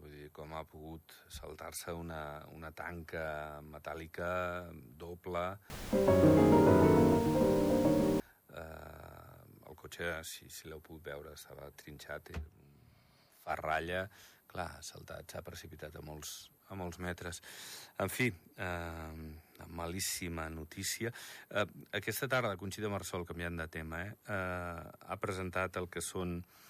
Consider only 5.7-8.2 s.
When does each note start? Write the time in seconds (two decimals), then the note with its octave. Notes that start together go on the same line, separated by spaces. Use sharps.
5.93 G3 C5
6.07 F#2 C#5
6.23 D#3 C5
6.37 A#3 G#4
6.52 G3 A#4
6.66 F#2 B4
6.82 D#3 A4
6.96 A#3
7.11 A#3
7.25 D#3
7.34 C5
7.41 G3 B4
7.55 D4
7.70 A#3 C5
7.85 D#3 C#5
8.00 G3